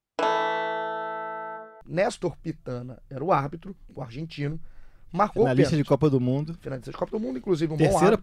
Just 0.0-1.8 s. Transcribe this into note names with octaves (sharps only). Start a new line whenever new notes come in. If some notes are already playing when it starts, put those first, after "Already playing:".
E3 A3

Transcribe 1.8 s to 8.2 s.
Néstor Pitana era o árbitro, o argentino, marcou o Finalista pênalti. de Copa do Mundo. Finalista de Copa do Mundo, inclusive um bom Terceira árbitro.